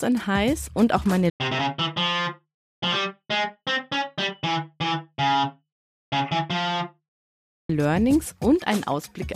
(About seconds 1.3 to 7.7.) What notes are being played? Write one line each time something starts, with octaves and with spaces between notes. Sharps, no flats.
C3
C3
C#3
E3
F3
F3
G3
G#3
C4
C#4
G3
E3
E3
C#3
C#3
E3
F3